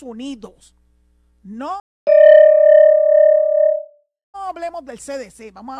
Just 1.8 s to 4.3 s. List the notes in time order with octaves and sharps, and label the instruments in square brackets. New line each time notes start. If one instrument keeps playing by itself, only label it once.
[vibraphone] D5 D#5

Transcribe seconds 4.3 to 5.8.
hablemos del CDC, vamos a